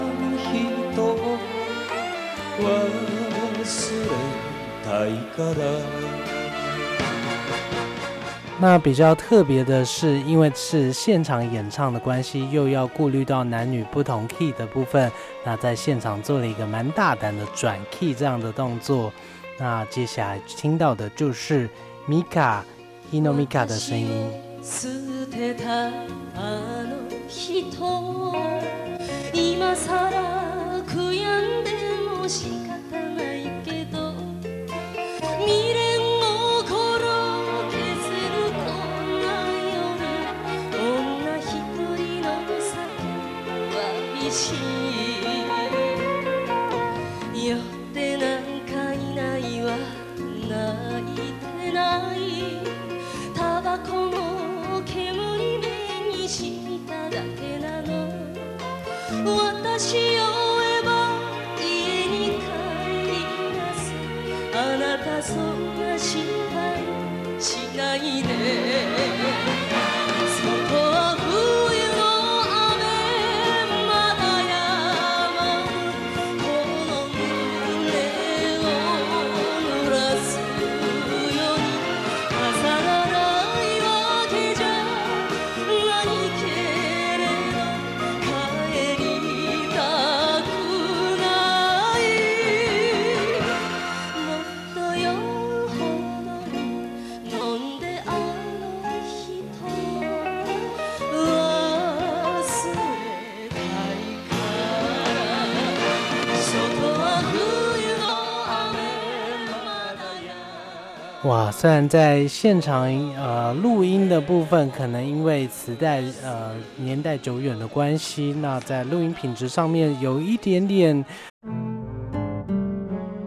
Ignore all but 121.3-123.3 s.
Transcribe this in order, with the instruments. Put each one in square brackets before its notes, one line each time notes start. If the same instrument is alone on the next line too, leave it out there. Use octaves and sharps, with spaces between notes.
[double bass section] B2 E3 A3
A1 C3
[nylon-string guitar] G#2 D4
[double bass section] F1 A3 [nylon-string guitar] G3
[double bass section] F#3 G#3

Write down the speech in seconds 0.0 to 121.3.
の人を忘れたいから。那比较特别的是，因为是现场演唱的关系，又要顾虑到男女不同 key 的部分，那在现场做了一个蛮大胆的转 key 这样的动作。那接下来听到的就是米卡 Hino Mika 的声音。哇，虽然在现场呃录音的部分，可能因为磁带呃年代久远的关系，那在录音品质上面有一点点